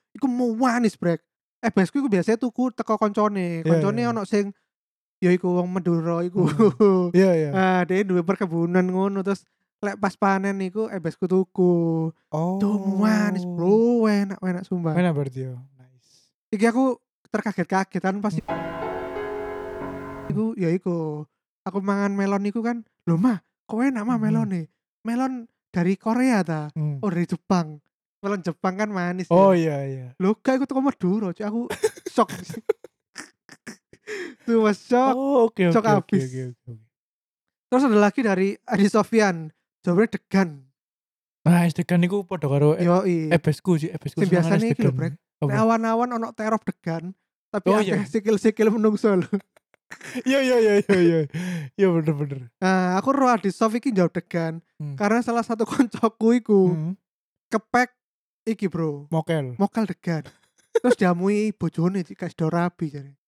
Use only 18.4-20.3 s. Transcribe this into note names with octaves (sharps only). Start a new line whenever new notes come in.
F#1 F#2 E3 E5 G#5
F#4 A4
G#4
F#1 F#2 C#3